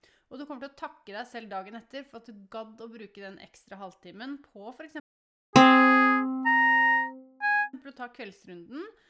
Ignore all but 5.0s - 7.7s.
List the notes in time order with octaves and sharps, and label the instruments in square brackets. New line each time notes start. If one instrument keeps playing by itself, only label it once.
[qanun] C4 [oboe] G#4
[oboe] A#5
G#5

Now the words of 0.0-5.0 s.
Og du kommer til å takke deg selv dagen etter for at du gadd å bruke den ekstra halvtimen på f.eks.